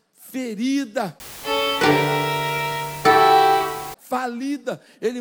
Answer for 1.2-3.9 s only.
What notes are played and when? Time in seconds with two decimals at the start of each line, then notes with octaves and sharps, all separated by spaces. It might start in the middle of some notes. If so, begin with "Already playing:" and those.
1.44 C#4 A4
1.81 D3 G4 A#4 B4 E5
3.05 E4 F#4 G4 A4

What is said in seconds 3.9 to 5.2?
falida, ele